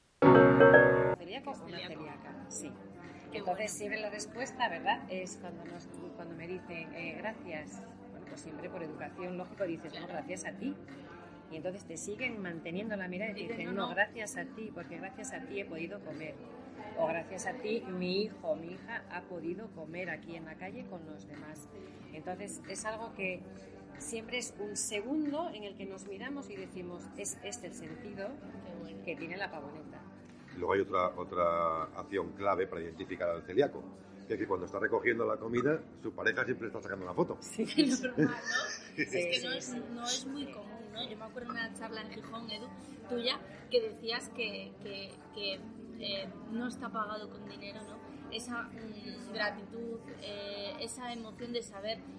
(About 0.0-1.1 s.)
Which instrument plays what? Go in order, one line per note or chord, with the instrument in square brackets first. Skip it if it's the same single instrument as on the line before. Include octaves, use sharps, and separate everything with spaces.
[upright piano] C#2 B2 F#3 C#4 [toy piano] B4
[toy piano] A#4 C#5
A#4 C#5
B4 D5